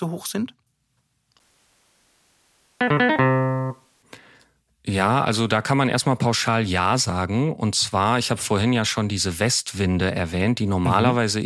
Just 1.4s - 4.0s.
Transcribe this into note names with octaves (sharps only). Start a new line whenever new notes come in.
B3
D3
B3
D#4
C3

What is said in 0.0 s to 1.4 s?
so hoch sind?